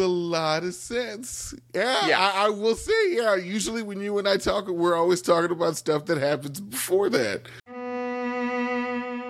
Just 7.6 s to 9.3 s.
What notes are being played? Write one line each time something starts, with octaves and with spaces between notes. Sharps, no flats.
B3